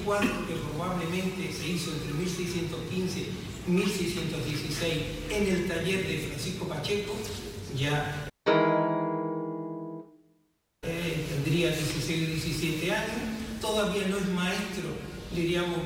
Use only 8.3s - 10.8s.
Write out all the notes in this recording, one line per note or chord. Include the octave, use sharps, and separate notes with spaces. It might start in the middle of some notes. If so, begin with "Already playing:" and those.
D#3 E3 G#3 A#4